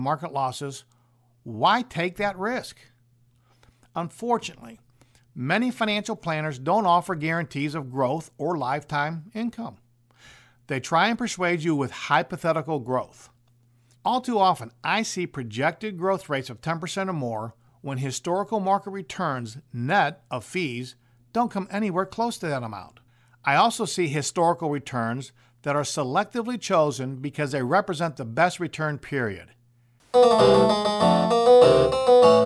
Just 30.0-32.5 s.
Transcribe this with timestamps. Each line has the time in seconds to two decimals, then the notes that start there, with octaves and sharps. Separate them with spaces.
30.14 B3
30.23 A#3
30.31 A3
30.39 C2 C3 E3 G#3
30.54 A3
30.70 G#3
30.85 G#3
31.00 F2 D3 A3
31.31 A#3
31.46 B3
31.62 C#2 C3 D#3 C4
31.92 C4
32.07 B3
32.22 A2 E3 C#4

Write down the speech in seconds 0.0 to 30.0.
market losses, why take that risk? Unfortunately, Many financial planners don't offer guarantees of growth or lifetime income. They try and persuade you with hypothetical growth. All too often, I see projected growth rates of 10% or more when historical market returns net of fees don't come anywhere close to that amount. I also see historical returns that are selectively chosen because they represent the best return period.